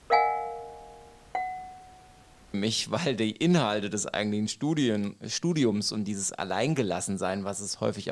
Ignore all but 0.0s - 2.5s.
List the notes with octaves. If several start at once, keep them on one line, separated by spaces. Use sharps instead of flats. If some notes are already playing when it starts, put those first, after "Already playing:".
A#4 D#5 F5 F#5 G#5
F#5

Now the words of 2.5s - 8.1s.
mich, weil die Inhalte des eigentlichen Studien, Studiums und dieses Alleingelassensein, was es häufig